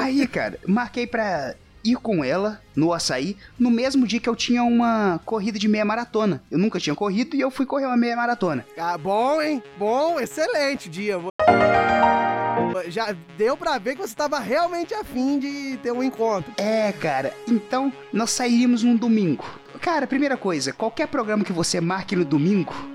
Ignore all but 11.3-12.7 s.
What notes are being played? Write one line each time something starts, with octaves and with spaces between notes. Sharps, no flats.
D#5
A#2 G3 D4 F5
D#5
G5
G5
A#5
F3 A#3